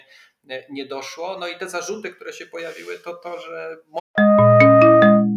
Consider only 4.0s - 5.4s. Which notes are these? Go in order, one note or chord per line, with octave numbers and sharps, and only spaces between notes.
G#3 D#5
A#2
C#4
E4
G#3